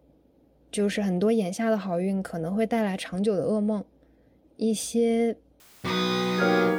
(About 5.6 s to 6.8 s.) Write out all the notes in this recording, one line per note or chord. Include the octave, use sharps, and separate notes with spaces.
F#3 B3 B4 D#6
A#3 D#4 G4 C#5 F6 G#6